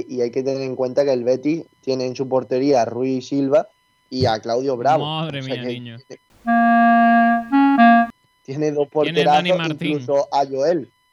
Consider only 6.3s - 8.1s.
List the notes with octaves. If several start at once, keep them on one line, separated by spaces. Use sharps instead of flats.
A#3
C#4
A#3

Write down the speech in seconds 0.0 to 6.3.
Y, y hay que tener en cuenta que el Betis tiene en su portería a Rui Silva y a Claudio Bravo. Madre O sea mía, niño.